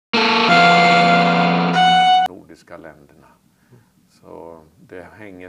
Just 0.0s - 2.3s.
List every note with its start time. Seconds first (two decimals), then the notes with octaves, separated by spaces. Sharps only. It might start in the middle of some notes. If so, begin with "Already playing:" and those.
0.14 A#3 A4
0.48 F2 B3 F5
1.73 F#5